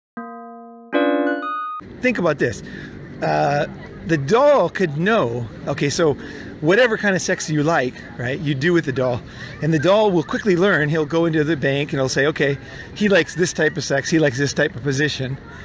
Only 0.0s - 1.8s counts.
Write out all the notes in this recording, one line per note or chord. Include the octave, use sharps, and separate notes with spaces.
A#3
C#4 D4 F4 B4 D5 F5
F#6
D#6